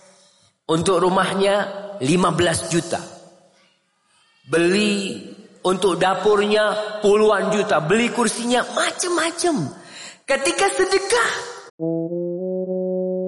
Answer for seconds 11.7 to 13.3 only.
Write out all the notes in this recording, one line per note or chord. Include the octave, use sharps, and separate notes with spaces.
E3
F3
F#3
F#3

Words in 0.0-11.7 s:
untuk rumahnya 15 juta. Beli untuk dapurnya puluhan juta, beli kursinya macam-macam. Ketika sedekah